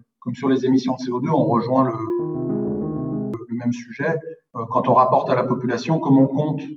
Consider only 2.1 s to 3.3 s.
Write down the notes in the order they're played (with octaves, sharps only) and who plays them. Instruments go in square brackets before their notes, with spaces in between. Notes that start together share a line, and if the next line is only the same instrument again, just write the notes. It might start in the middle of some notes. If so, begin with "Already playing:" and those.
Already playing: [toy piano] F4
[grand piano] D#3
C3
G#3
D2
D#3
C3
G#3